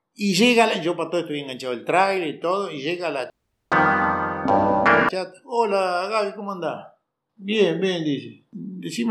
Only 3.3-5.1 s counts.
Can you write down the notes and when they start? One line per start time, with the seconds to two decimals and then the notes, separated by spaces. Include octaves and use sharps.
3.72 F2 D#3 F3 G3 B3
4.48 B1 G2
4.86 E3 A3 A#3 D4